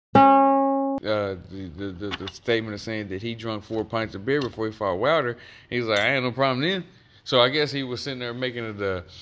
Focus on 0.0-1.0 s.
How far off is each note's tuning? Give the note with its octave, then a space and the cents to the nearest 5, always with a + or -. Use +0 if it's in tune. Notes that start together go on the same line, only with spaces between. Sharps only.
C#4 -25